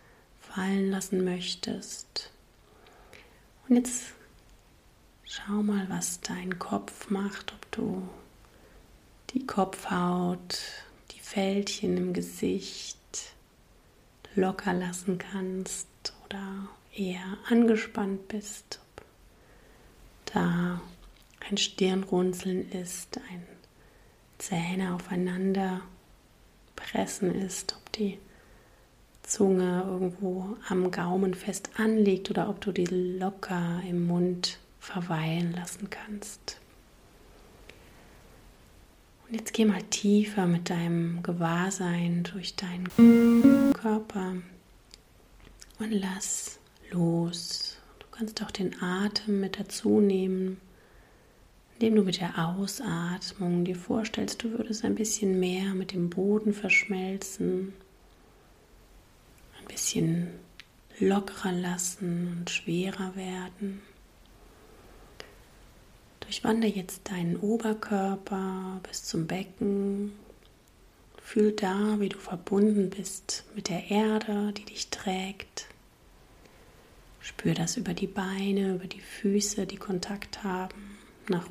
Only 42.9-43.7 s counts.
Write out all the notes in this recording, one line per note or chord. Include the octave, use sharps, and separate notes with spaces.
A#3
C#4